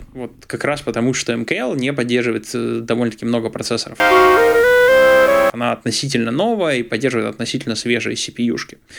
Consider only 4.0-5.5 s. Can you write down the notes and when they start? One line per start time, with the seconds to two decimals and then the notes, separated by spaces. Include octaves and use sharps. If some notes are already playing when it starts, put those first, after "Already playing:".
Already playing: D#4 G4 C5 F5
4.11 F#4
4.37 A#4
4.54 A#4
4.64 B4
4.88 G3 C4 E4 G#4 C5
5.27 C#5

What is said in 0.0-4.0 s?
Вот как раз потому, что МКЛ не поддерживает э, довольно-таки много процессоров.